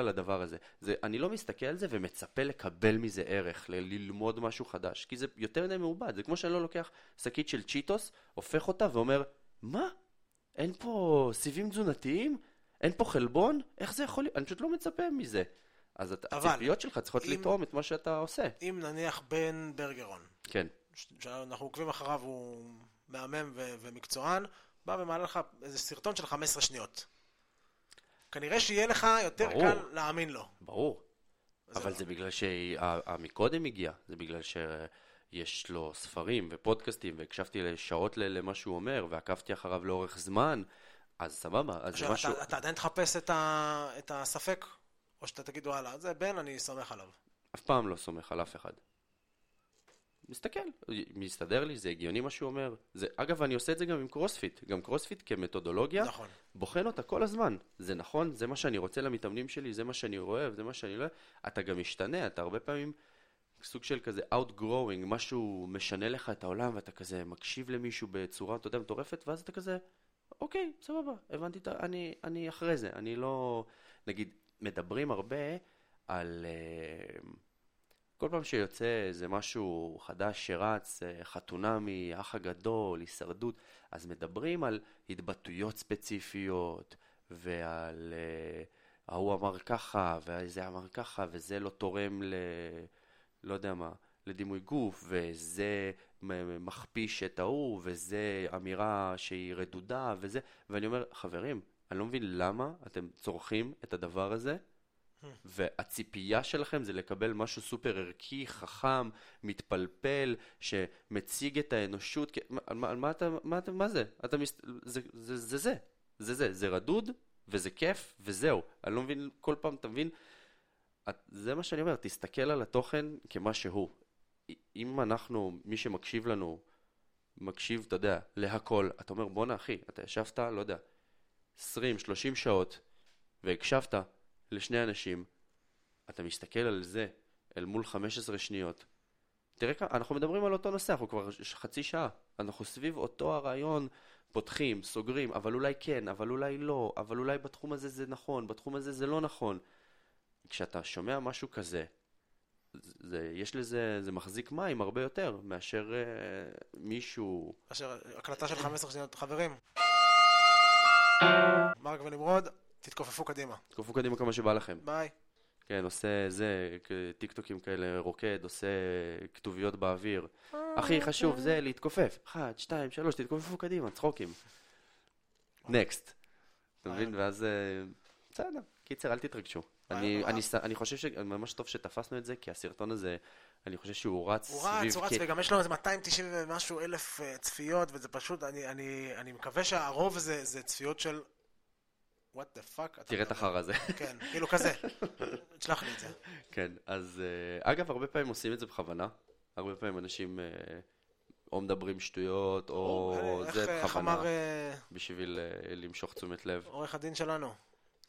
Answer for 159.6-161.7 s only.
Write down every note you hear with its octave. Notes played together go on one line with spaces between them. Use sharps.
F5 D#6
D6 F6 E7
F3 F#3 E5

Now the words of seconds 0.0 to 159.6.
על הדבר הזה. זה, אני לא מסתכל על זה ומצפה לקבל מזה ערך, ל- ללמוד משהו חדש, כי זה יותר מדי מעובד. זה כמו שאני לא לוקח שקית של צ'יטוס, הופך אותה ואומר, מה? אין פה סיבים תזונתיים? אין פה חלבון? איך זה יכול להיות? אני פשוט לא מצפה מזה. אז אבל, הציפיות שלך צריכות אם- לתאום את מה שאתה עושה. אם נניח בן ברגרון, כן. שאנחנו עוקבים אחריו, הוא מהמם ו- ומקצוען, בא ומעלה לך איזה סרטון של 15 שניות. כנראה שיהיה לך יותר ברור. קל להאמין לו. ברור. זה אבל לא. זה בגלל שהמקודם הגיע, זה בגלל שיש לו ספרים ופודקאסטים, והקשבתי לשעות למה שהוא אומר, ועקבתי אחריו לאורך זמן, אז סבבה, אז זה משהו... אתה, אתה עדיין תחפש את, ה, את הספק? או שאתה תגיד, וואלה, זה בן, אני סומך עליו. אף פעם לא סומך על אף אחד. מסתכל, מסתדר לי, זה הגיוני מה שהוא אומר. זה, אגב, אני עושה את זה גם עם קרוספיט. גם קרוספיט כמתודולוגיה, נכון. בוחן אותה כל הזמן. זה נכון, זה מה שאני רוצה למתאמנים שלי, זה מה שאני רואה, זה מה שאני לא... אתה גם משתנה, אתה הרבה פעמים סוג של כזה outgrowing, משהו משנה לך את העולם, ואתה כזה מקשיב למישהו בצורה, אתה יודע, מטורפת, ואז אתה כזה, אוקיי, סבבה, הבנתי, אני, אני אחרי זה, אני לא... נגיד, מדברים הרבה על... אה, כל פעם שיוצא איזה משהו חדש שרץ, אה, חתונמי, האח הגדול, הישרדות, אז מדברים על התבטאויות ספציפיות, ועל אה, ההוא אמר ככה, וזה אמר ככה, וזה לא תורם ל... לא יודע מה, לדימוי גוף, וזה מכפיש את ההוא, וזה אמירה שהיא רדודה, וזה... ואני אומר, חברים, אני לא מבין למה אתם צורכים את הדבר הזה, והציפייה שלכם זה לקבל משהו סופר ערכי, חכם, מתפלפל, שמציג את האנושות, על מה, מה אתה, מה אתה, מה זה? אתה מס... זה, זה, זה זה, זה זה, זה רדוד, וזה כיף, וזהו. אני לא מבין, כל פעם, אתה מבין? את- זה מה שאני אומר, תסתכל על התוכן כמה שהוא. אם אנחנו, מי שמקשיב לנו, מקשיב, אתה יודע, להכל, אתה אומר, בואנה אחי, אתה ישבת, לא יודע, 20, 30 שעות, והקשבת לשני אנשים, אתה מסתכל על זה, אל מול 15 שניות. תראה אנחנו מדברים על אותו נושא, אנחנו כבר חצי שעה. אנחנו סביב אותו הרעיון, פותחים, סוגרים, אבל אולי כן, אבל אולי לא, אבל אולי בתחום הזה זה נכון, בתחום הזה זה לא נכון. כשאתה שומע משהו כזה, זה, יש לזה, זה מחזיק מים הרבה יותר מאשר אה, מישהו, מאשר הקלטה של 15 שניות. חברים,